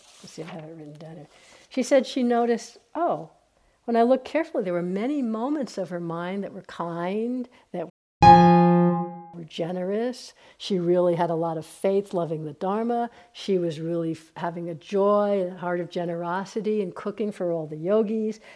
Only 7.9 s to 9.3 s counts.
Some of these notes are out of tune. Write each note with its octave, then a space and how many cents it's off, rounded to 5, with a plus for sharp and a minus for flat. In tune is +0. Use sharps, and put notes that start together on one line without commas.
F3 +0 G#5 -10